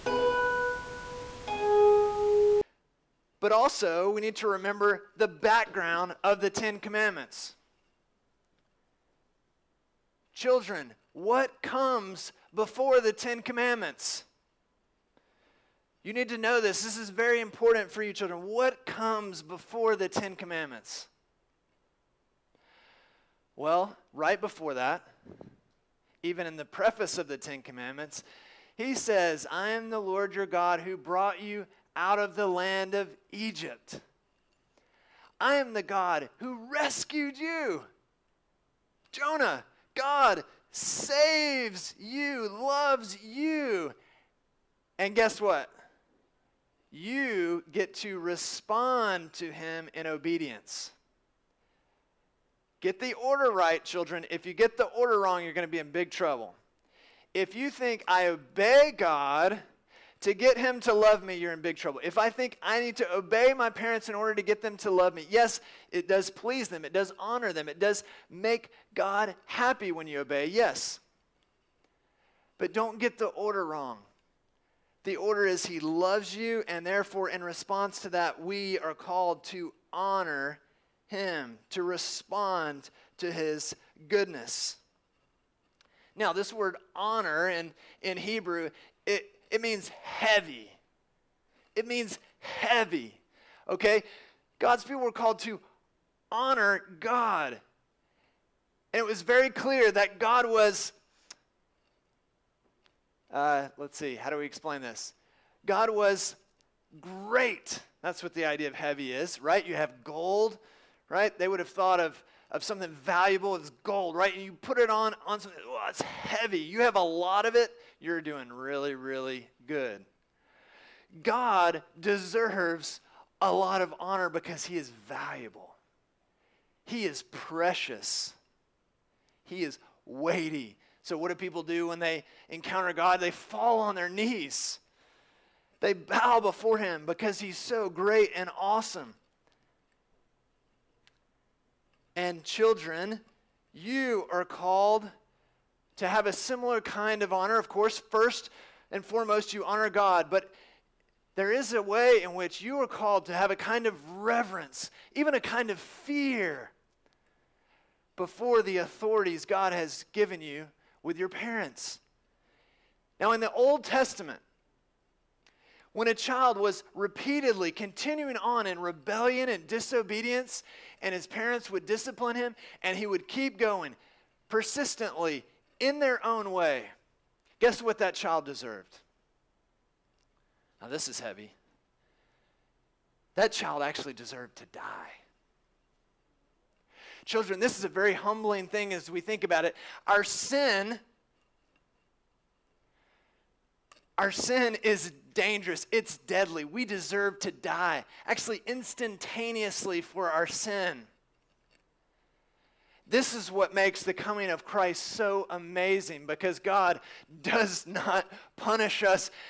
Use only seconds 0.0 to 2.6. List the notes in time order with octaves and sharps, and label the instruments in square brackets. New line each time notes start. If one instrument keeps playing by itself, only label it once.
[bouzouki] B4
G#4